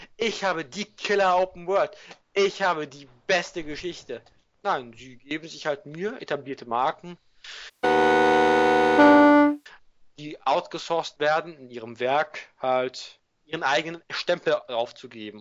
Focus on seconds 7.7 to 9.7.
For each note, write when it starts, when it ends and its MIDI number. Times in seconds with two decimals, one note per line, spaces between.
7.84 9.45 39
7.84 9.45 59
7.84 9.45 78
8.98 9.50 62